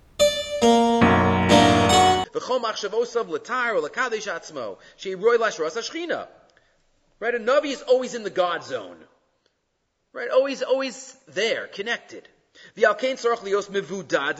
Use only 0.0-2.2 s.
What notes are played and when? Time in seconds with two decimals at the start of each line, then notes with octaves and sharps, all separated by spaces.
0.20 D5
0.62 A#3
1.01 B1 F#2
1.49 A2 D3 A#3
1.89 F#4 F#5